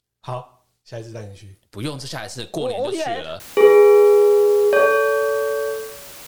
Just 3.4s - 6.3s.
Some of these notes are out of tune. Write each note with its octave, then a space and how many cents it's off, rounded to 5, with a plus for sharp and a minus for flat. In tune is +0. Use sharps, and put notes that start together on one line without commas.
G#4 -10 B4 -10
A4 +0 C#5 +40